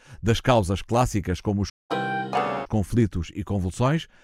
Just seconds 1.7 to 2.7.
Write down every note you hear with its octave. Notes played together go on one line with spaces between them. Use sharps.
C2 D#3 C4 E4 B4 G5
D2 C#3 B3 D5 F#5 G#5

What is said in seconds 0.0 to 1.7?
Das causas clássicas, como os